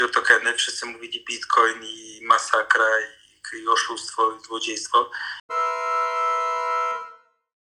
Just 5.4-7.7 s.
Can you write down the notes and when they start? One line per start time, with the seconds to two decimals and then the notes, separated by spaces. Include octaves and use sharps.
5.50 A#4 B4 E5 C6 E6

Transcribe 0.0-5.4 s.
o tokeny, wszyscy mówili bitcoin i masakra i, i oszustwo i złodziejstwo.